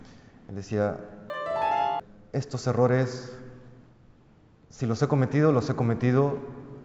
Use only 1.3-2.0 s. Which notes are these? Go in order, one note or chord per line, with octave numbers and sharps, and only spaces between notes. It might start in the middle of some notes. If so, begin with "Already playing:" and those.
Already playing: C5 D5
E5
A5
G#5
F5
G#5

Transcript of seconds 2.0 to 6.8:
estos errores, si los he cometido, los he cometido